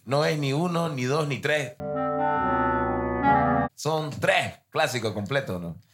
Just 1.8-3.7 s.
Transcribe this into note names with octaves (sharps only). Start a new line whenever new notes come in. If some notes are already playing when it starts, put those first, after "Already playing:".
Already playing: F2 D3 G3
C4
C4 D4
C#2 B2 F#3 B3
E2 C#3 E3 G3 A#3 C#4
C4
B3
C4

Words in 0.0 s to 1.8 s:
No es ni uno, ni dos, ni tres.